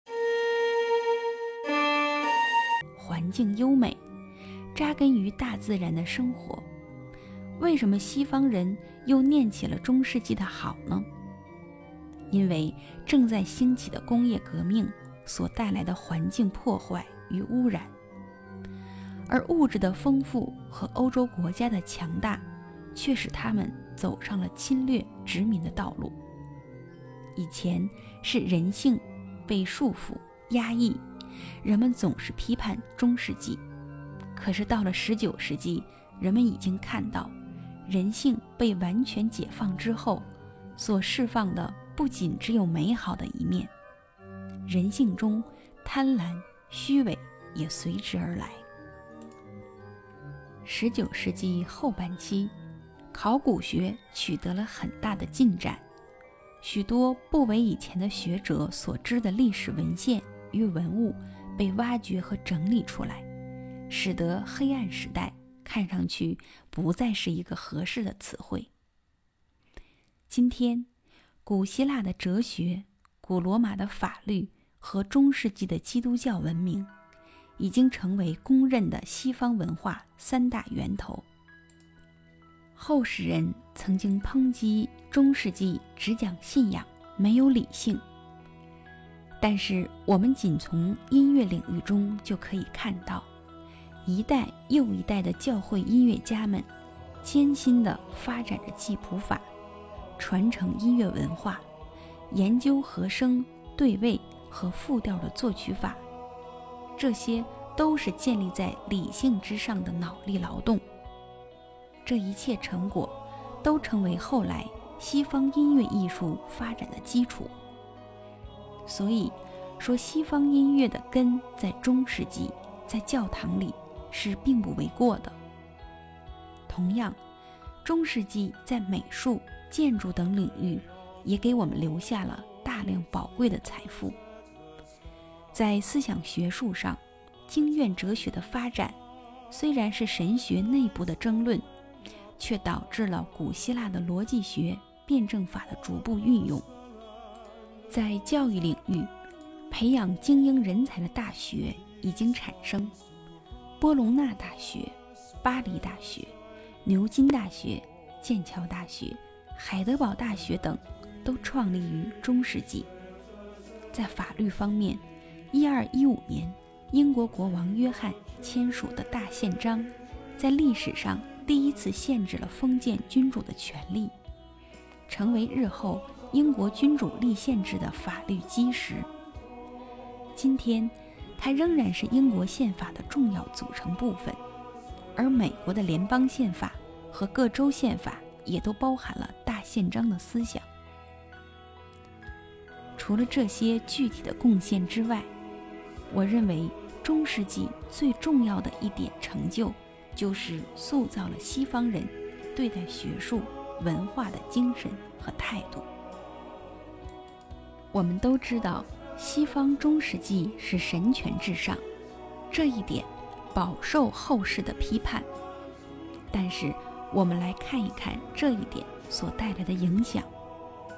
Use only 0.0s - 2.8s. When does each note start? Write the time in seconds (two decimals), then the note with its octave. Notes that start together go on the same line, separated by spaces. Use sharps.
0.10 A#4
1.67 D4
2.25 A#5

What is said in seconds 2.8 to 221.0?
环境优美，扎根于大自然的生活。为什么西方人又念起了中世纪的好呢？因为正在兴起的工业革命所带来的环境破坏与污染，而物质的丰富和欧洲国家的强大，却使他们走上了侵略殖民的道路。以前是人性被束缚、压抑，人们总是批判中世纪。可是到了十九世纪，人们已经看到，人性被完全解放之后，所释放的不仅只有美好的一面，人性中贪婪、虚伪也随之而来。十九世纪后半期，考古学取得了很大的进展。许多不为以前的学者所知的历史文献与文物被挖掘和整理出来，使得黑暗时代看上去不再是一个合适的词汇。今天，古希腊的哲学、古罗马的法律和中世纪的基督教文明，已经成为公认的西方文化三大源头。后世人曾经抨击中世纪只讲信仰，没有理性。但是我们仅从音乐领域中就可以看到，一代又一代的教会音乐家们艰辛地发展着记谱法，传承音乐文化，研究和声、对位和复调的作曲法，这些都是建立在理性之上的脑力劳动。这一切成果都成为后来西方音乐艺术发展的基础。所以，说西方音乐的根在中世纪，在教堂里是并不为过的。同样，中世纪在美术、建筑等领域也给我们留下了大量宝贵的财富。在思想学术上，经院哲学的发展虽然是神学内部的争论，却导致了古希腊的逻辑学、辩证法的逐步运用。在教育领域，培养精英人才的大学已经产生，波隆纳大学、巴黎大学、牛津大学、剑桥大学、海德堡大学等都创立于中世纪。在法律方面，一二一五年，英国国王约翰签署的大宪章，在历史上第一次限制了封建君主的权利，成为日后。英国君主立宪制的法律基石，今天它仍然是英国宪法的重要组成部分，而美国的联邦宪法和各州宪法也都包含了大宪章的思想。除了这些具体的贡献之外，我认为中世纪最重要的一点成就，就是塑造了西方人对待学术文化的精神和态度。我们都知道，西方中世纪是神权至上，这一点饱受后世的批判。但是，我们来看一看这一点所带来的影响。